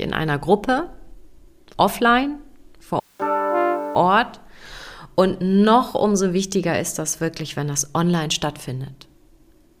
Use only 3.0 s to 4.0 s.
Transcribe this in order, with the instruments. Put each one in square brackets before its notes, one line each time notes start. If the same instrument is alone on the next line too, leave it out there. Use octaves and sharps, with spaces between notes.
[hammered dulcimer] G3 D4 A4
[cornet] F4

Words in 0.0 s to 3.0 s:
in einer Gruppe, offline, vor